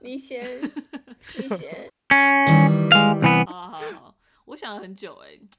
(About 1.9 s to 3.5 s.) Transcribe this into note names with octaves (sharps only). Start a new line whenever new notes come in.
C#4
D#3 E3 G3
G#3 F5
C2 E3 B3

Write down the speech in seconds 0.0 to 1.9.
你先，你先。